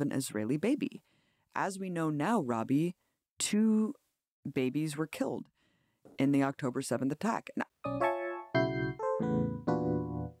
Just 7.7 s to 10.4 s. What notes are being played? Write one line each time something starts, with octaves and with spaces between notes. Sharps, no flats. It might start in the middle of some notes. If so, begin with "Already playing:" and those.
B1 C#4 D5 D#6
F4 C#5 E5 G#5 A5 C#6
B1 C#3 E4 F#4 G6 C7
A4 C5
E2 A2 C#3 B3 B4
E2 A#2 D4 F4 F#4 B4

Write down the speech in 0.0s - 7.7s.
an Israeli baby. As we know now, Robbie, two babies were killed in the October 7th attack. And